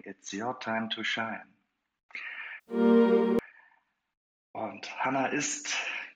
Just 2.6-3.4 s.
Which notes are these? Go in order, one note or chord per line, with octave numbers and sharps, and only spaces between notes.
G3 A#3 F4 A#4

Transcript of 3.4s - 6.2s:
Und Hannah ist,